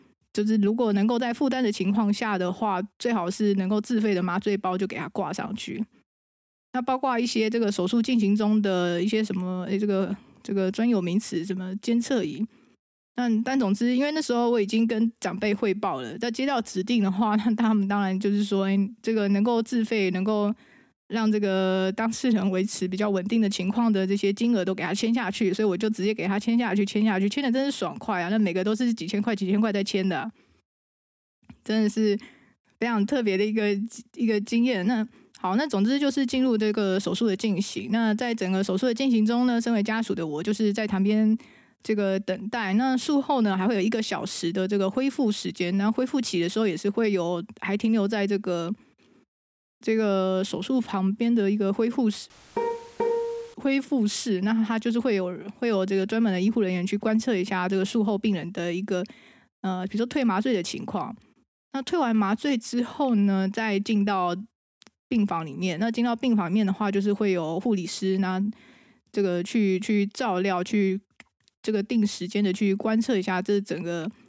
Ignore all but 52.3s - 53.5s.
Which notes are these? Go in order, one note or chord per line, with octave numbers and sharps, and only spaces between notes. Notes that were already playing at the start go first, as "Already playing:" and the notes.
A#4
A#4